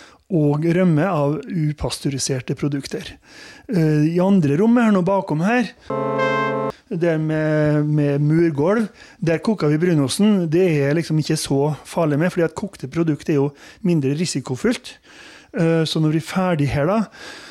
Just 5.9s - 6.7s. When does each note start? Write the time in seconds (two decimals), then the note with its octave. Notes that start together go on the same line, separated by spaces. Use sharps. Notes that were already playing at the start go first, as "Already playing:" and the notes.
Already playing: C#3 A3 C4
6.16 C5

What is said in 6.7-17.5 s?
der med, med murgulv, der koker vi brunosten. Det er liksom ikke så farlig med, fordi at kokte produkt er jo mindre risikofullt. Eh, så når vi er ferdig her, da,